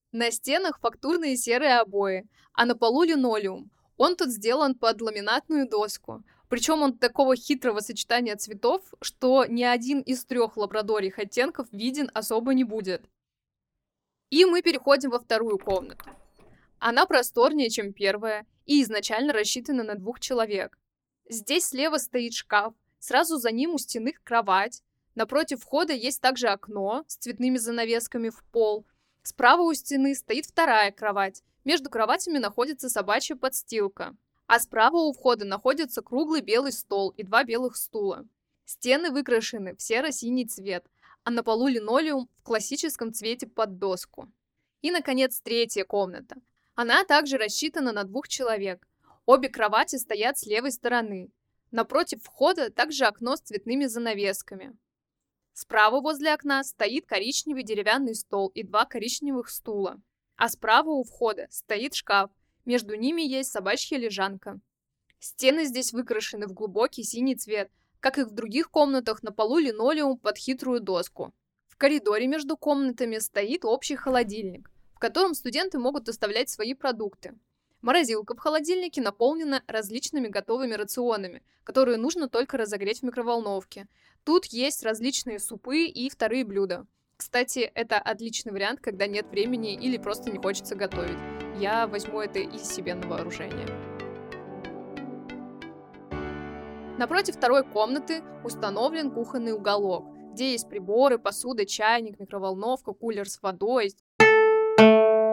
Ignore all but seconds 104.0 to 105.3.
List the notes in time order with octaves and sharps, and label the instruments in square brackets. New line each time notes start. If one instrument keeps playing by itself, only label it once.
[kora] A4
A3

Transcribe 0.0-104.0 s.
На стенах фактурные серые обои, а на полу линолеум. Он тут сделан под ламинатную доску. Причем он такого хитрого сочетания цветов, что ни один из трех лабрадорих оттенков виден особо не будет. И мы переходим во вторую комнату. Она просторнее, чем первая, и изначально рассчитана на двух человек. Здесь слева стоит шкаф, сразу за ним у стены кровать. Напротив входа есть также окно с цветными занавесками в пол. Справа у стены стоит вторая кровать. Между кроватями находится собачья подстилка а справа у входа находится круглый белый стол и два белых стула. Стены выкрашены в серо-синий цвет, а на полу линолеум в классическом цвете под доску. И, наконец, третья комната. Она также рассчитана на двух человек. Обе кровати стоят с левой стороны. Напротив входа также окно с цветными занавесками. Справа возле окна стоит коричневый деревянный стол и два коричневых стула. А справа у входа стоит шкаф между ними есть собачья лежанка. Стены здесь выкрашены в глубокий синий цвет, как и в других комнатах на полу линолеум под хитрую доску. В коридоре между комнатами стоит общий холодильник, в котором студенты могут оставлять свои продукты. Морозилка в холодильнике наполнена различными готовыми рационами, которые нужно только разогреть в микроволновке. Тут есть различные супы и вторые блюда. Кстати, это отличный вариант, когда нет времени или просто не хочется готовить я возьму это и себе на вооружение. Напротив второй комнаты установлен кухонный уголок, где есть приборы, посуда, чайник, микроволновка, кулер с водой,